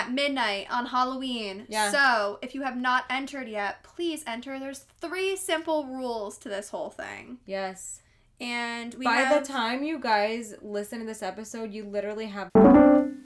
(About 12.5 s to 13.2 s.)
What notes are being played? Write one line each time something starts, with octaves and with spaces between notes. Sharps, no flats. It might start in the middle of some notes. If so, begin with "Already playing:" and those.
G3 A3
B3 C#4
C4 D4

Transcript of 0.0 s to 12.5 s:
at midnight on Halloween. Yeah. So if you have not entered yet, please enter. There's three simple rules to this whole thing, Yes. And we By have, the time you guys listen to this episode, you literally have